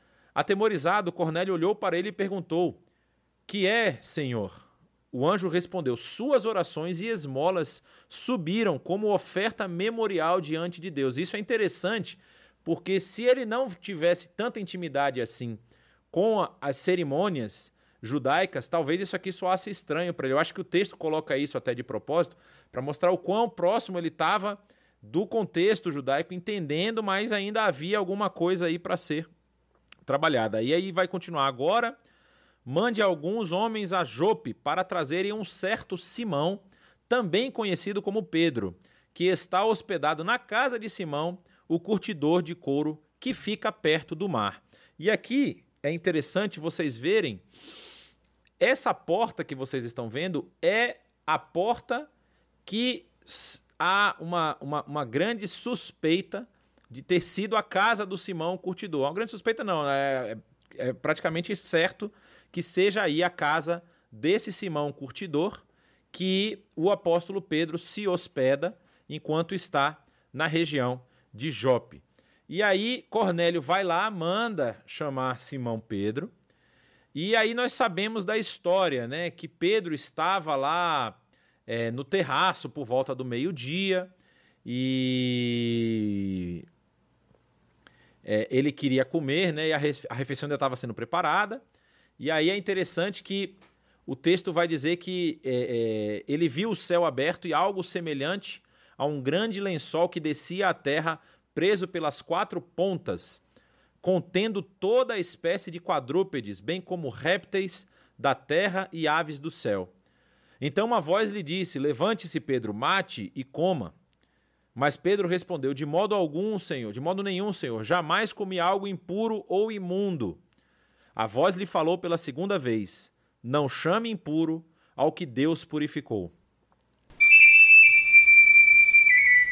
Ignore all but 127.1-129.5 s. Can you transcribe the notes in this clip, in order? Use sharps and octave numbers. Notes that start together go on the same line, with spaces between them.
D7
E7
D7
E7
D7
B6
C#7
B6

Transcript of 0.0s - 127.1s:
Atemorizado, Cornélio olhou para ele e perguntou: Que é, Senhor? O anjo respondeu: Suas orações e esmolas subiram como oferta memorial diante de Deus. Isso é interessante, porque se ele não tivesse tanta intimidade assim com as cerimônias, judaicas, talvez isso aqui soasse estranho para ele. Eu acho que o texto coloca isso até de propósito, para mostrar o quão próximo ele estava do contexto judaico, entendendo, mas ainda havia alguma coisa aí para ser trabalhada. E aí vai continuar agora. Mande alguns homens a Jope para trazerem um certo Simão, também conhecido como Pedro, que está hospedado na casa de Simão, o curtidor de couro que fica perto do mar. E aqui é interessante vocês verem essa porta que vocês estão vendo é a porta que há uma, uma, uma grande suspeita de ter sido a casa do Simão Curtidor. Uma grande suspeita não, é, é, é praticamente certo que seja aí a casa desse Simão Curtidor que o apóstolo Pedro se hospeda enquanto está na região de Jope. E aí Cornélio vai lá, manda chamar Simão Pedro, e aí nós sabemos da história, né? Que Pedro estava lá é, no terraço por volta do meio-dia e é, ele queria comer, né? E a, refeição ainda estava sendo preparada. E aí é interessante que o texto vai dizer que é, é, ele viu o céu aberto e algo semelhante a um grande lençol que descia à terra, preso pelas quatro pontas contendo toda a espécie de quadrúpedes, bem como répteis da terra e aves do céu. Então uma voz lhe disse: Levante-se, Pedro, mate e coma. Mas Pedro respondeu: De modo algum, Senhor, de modo nenhum, Senhor, jamais comi algo impuro ou imundo. A voz lhe falou pela segunda vez: Não chame impuro ao que Deus purificou.